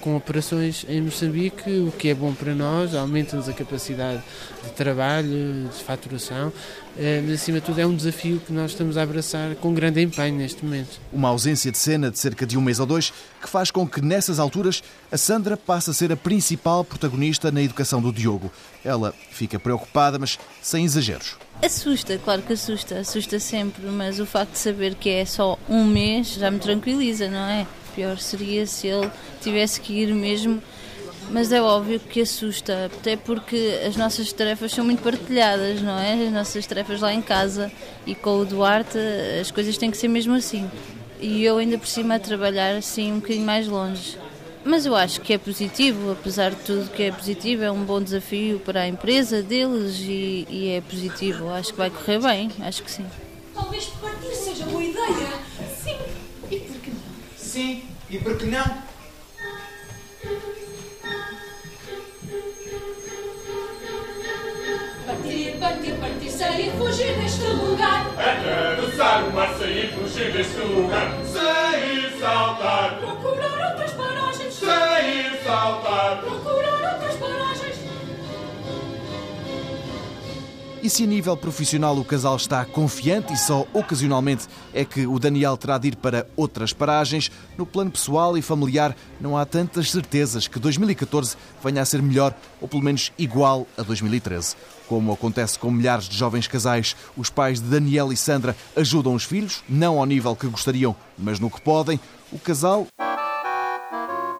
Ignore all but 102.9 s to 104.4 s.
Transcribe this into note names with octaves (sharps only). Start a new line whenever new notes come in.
A#3 D4 E4 C#5 E5 G5
D5 A5 E6
F#4 B4 G5 G#5
A#3 E4
F#2 F4 C#5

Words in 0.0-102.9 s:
com operações em Moçambique, o que é bom para nós, aumenta-nos a capacidade de trabalho, de faturação, mas acima de tudo é um desafio que nós estamos a abraçar com grande empenho neste momento. Uma ausência de cena de cerca de um mês ou dois que faz com que, nessas alturas, a Sandra passe a ser a principal protagonista na educação do Diogo. Ela fica preocupada, mas sem exageros. Assusta, claro que assusta, assusta sempre, mas o facto de saber que é só um mês já me tranquiliza, não é? Pior seria se ele tivesse que ir mesmo mas é óbvio que assusta, até porque as nossas tarefas são muito partilhadas, não é? As nossas tarefas lá em casa e com o Duarte as coisas têm que ser mesmo assim. E eu ainda por cima a trabalhar assim um bocadinho mais longe. Mas eu acho que é positivo, apesar de tudo que é positivo, é um bom desafio para a empresa deles e, e é positivo. Acho que vai correr bem, acho que sim. Talvez partir seja boa ideia. Sim, e por que não? Sim, e por que não? Partir, partir, partir, sair, fugir deste lugar. Atravessar o mar, sair, fugir deste lugar. Sair, saltar. Procurar outras paragens. Sair, saltar. Procurar outras paragens. E se a nível profissional o casal está confiante e só ocasionalmente é que o Daniel terá de ir para outras paragens, no plano pessoal e familiar não há tantas certezas que 2014 venha a ser melhor ou pelo menos igual a 2013. Como acontece com milhares de jovens casais, os pais de Daniel e Sandra ajudam os filhos, não ao nível que gostariam, mas no que podem. O casal